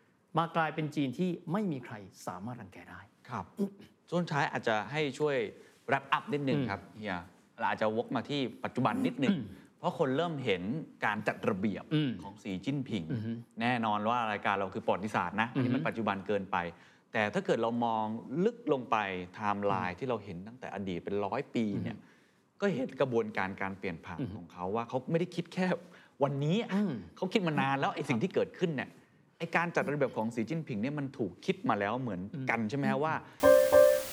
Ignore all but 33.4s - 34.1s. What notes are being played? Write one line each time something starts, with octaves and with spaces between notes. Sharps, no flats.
C5 D5
C5 D5